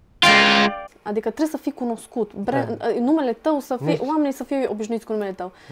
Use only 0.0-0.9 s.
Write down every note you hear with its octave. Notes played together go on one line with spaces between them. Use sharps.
G#3 F4 D5 F5 G5